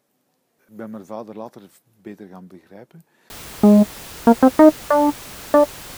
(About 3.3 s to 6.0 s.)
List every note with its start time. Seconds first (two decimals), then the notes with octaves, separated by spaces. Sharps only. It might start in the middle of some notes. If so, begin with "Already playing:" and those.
3.63 G#3
4.27 A#3
4.43 C4
4.59 D#4
4.90 D4
5.54 D4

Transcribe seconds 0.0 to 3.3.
Ik ben mijn vader later beter gaan begrijpen.